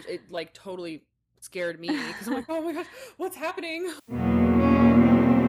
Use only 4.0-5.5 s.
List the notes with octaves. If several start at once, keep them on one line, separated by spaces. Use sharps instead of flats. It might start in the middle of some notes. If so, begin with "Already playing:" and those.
E2 B2 F#3 A#3 B3
C#4
C4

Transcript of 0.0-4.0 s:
It like totally scared me because I'm like, oh my gosh, what's happening?